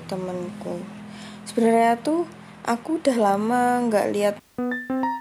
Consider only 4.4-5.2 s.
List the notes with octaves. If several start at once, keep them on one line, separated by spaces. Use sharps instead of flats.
B3
A6
C4
A#5